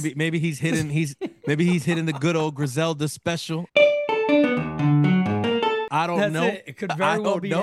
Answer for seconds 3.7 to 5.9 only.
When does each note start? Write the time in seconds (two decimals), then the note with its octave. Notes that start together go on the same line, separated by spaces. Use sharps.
3.77 D5
4.09 A4
4.29 D4
4.44 B3
4.57 D#2
4.79 D3
5.04 F#3
5.26 G#2
5.44 A#3
5.63 A4